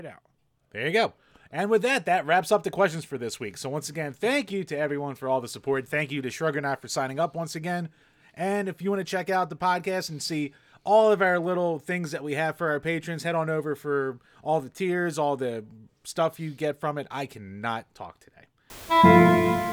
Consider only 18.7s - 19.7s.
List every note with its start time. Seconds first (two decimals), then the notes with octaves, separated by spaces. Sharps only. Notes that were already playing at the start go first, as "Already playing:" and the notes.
18.90 E4
19.03 F3 A3 F4